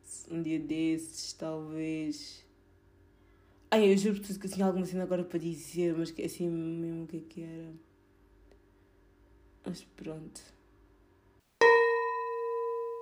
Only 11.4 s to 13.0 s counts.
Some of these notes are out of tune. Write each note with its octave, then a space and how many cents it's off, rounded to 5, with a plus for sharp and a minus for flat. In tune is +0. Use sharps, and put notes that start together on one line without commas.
A#4 -5 B5 +20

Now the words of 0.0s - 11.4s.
um dia desses, talvez. Ai, eu juro que tinha alguma cena agora para dizer, mas que assim mesmo o que é que era. Mas pronto.